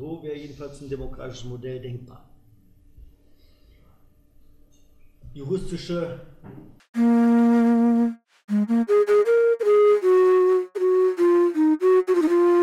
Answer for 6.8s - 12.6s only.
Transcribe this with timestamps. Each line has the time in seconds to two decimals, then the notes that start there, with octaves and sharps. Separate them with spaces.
6.96 A#3
8.50 G#3
8.68 A#3
8.88 G#4
9.08 G#4
9.26 A#4
9.60 A#4
9.65 G#4
10.03 F#4
10.75 G#4
10.79 F#4
11.18 F4
11.55 D#4
11.81 F#4
12.08 F#4
12.15 F4
12.22 D#4
12.29 F4